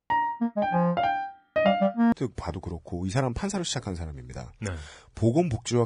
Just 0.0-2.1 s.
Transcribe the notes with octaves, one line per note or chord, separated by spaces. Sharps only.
A#5
A#3
G#3
G5
F3 G#5
F5
G5
D#5
G3 F5
G3
A#3